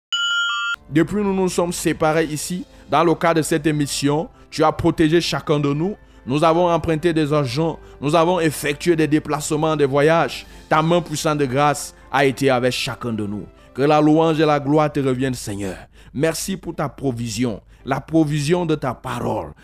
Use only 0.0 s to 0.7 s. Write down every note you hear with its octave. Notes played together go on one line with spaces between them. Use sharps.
F6 F#7
F6
D6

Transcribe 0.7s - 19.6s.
Depuis nous nous sommes séparés ici, dans le cadre de cette émission, tu as protégé chacun de nous. Nous avons emprunté des argents. Nous avons effectué des déplacements, des voyages. Ta main puissante de grâce a été avec chacun de nous. Que la louange et la gloire te reviennent, Seigneur. Merci pour ta provision. La provision de ta parole.